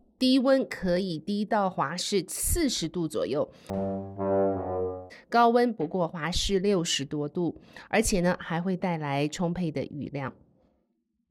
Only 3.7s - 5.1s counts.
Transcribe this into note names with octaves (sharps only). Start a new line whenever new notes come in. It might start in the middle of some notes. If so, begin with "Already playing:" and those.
Already playing: G2
G2
F#2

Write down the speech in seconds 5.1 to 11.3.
高温不过华氏六十多度，而且呢还会带来充沛的雨量。